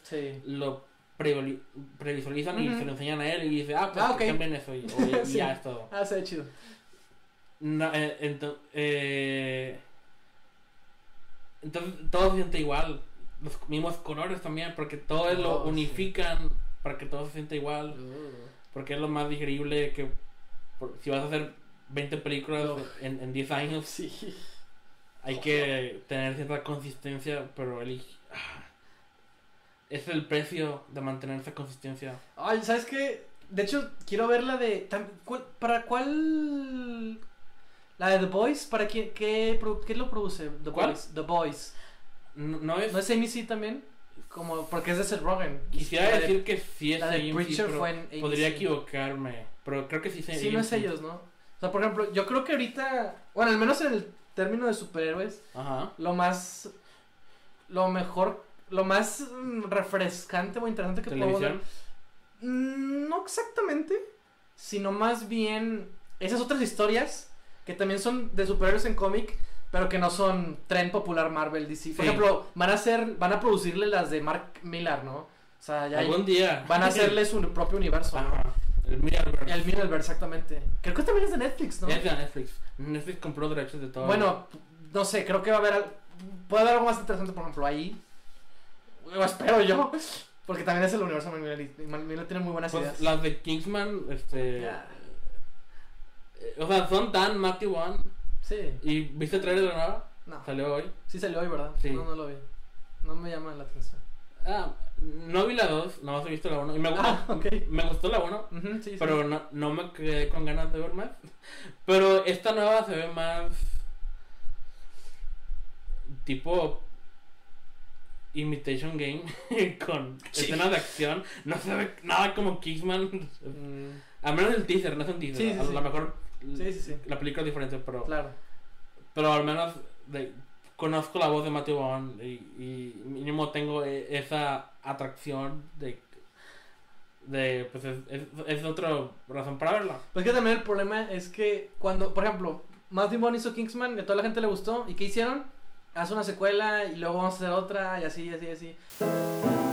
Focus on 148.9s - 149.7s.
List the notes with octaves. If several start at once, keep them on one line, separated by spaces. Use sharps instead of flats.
E3 G#3 E4 G#4 C5
C2 A#2 G3 C4 E4